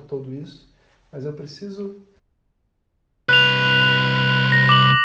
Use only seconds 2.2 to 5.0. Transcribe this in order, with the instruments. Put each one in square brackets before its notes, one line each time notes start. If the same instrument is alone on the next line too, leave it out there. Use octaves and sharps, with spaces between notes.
[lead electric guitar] C2 B4 [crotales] F#6 F7
[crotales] A#6
D6 F#7